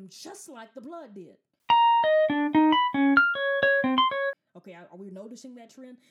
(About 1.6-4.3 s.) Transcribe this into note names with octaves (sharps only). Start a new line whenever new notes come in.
A#5
D#5
D4
D#4
B5
C#4
F6
C#5
C#5
C4
C6
C#5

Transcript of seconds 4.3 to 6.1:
Okay, are we noticing that trend?